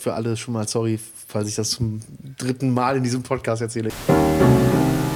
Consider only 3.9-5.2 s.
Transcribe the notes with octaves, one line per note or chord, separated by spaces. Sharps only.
D#2 D#3 G3 A#3 C#4
C2 B2 F#3 A3 C#4
C2 C3 D#3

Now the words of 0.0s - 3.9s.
für alle schon mal sorry, falls ich das zum dritten Mal in diesem Podcast erzähle.